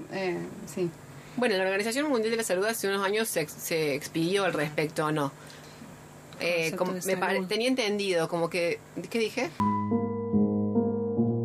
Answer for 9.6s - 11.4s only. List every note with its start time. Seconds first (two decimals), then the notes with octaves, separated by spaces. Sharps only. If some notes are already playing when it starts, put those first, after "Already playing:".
Already playing: G#2 B5
9.91 A#3
10.33 G#2
10.75 A#3
11.17 A#2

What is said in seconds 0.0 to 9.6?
eh, sí. Bueno, la Organización Mundial de la Salud hace unos años se, se expidió al respecto, ¿o no? Eh, como- me pare- tenía entendido, como que... ¿Qué dije?